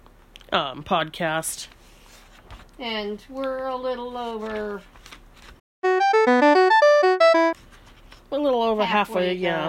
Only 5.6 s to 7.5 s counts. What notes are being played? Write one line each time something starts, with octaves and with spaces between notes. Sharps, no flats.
F#4
G5
A4
B3
D4
F#4
A5
D5
F#4
E5
E4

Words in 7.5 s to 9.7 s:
A little over halfway, halfway yeah.